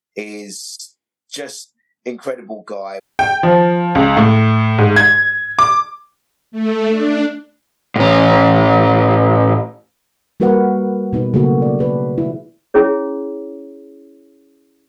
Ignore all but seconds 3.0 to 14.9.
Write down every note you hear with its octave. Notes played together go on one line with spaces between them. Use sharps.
G5
F3
C#2
A2
G#2
G#6
D6
A3
D4
A2 C#4
G3 A#3 F#4 A#4 B4 F#5
B2 B3 D#4 B4
C#3 F#3 A3 A#3 F#4
D5
G#4 B4 D5
E4
C#4 E4 G#4 C#5